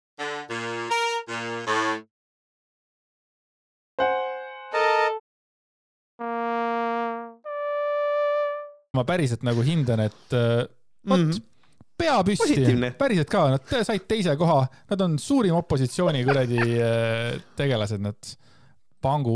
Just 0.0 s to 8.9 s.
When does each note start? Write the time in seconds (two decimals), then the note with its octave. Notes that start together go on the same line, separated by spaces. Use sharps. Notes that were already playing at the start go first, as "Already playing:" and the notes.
0.19 D3
0.49 A#2
0.90 A#4
1.28 A#2
1.66 A2
3.99 C5 F#5 G#5
4.73 A4 A#4 D#5 A5
6.21 A#3
7.46 D5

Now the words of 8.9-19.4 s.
ma päriselt nagu hindan, et vot mm -hmm pea püsti, päriselt ka, nad said teise koha, nad on suurim opositsiooni kuradi tegelased, nad pangu